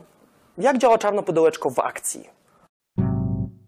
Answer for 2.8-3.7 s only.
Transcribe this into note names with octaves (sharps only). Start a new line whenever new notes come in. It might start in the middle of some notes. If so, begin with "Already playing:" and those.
A#1 G#2 C3 F#3